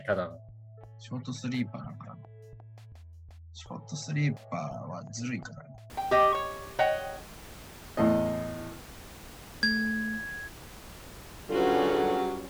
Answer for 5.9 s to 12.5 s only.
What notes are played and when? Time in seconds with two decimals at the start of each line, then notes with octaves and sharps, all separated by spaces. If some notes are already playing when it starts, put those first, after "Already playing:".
5.97 G5
6.11 G4 D#5 G5
6.35 C#5
6.79 C#5 D#5 F#5 G5
7.97 E2 A2 D#5
9.63 A3 G#6
11.50 D3 F#3 G3 C#4 F4 F#4 G#4 B4